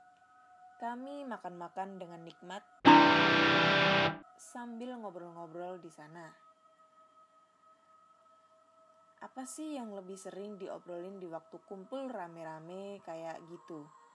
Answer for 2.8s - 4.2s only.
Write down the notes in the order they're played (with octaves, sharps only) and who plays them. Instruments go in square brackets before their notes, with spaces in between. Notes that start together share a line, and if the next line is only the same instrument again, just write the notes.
[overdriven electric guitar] E3 G3 [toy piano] D4 E4 C6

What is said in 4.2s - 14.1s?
sambil ngobrol-ngobrol di sana. Apa sih yang lebih sering diobrolin di waktu kumpul rame-rame kayak gitu,